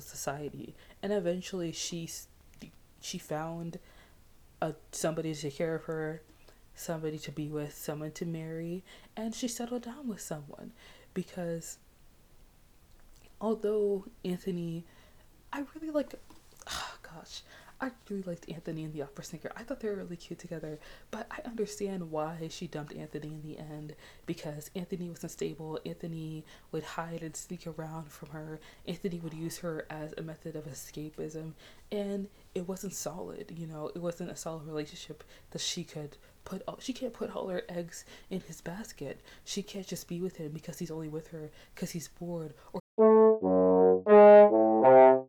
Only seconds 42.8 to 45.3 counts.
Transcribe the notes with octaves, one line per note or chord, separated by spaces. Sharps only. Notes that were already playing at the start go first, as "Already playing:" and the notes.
A3
F#2
G#3
A2
C3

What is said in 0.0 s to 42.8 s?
society. And eventually she she found a somebody to take care of her, somebody to be with, someone to marry, and she settled down with someone because although Anthony I really like oh gosh, I really liked Anthony and the opera singer. I thought they were really cute together, but I understand why she dumped Anthony in the end because Anthony was unstable. Anthony would hide and sneak around from her. Anthony would use her as a method of escapism, and it wasn't solid. You know, it wasn't a solid relationship that she could put all, she can't put all her eggs in his basket. She can't just be with him because he's only with her because he's bored or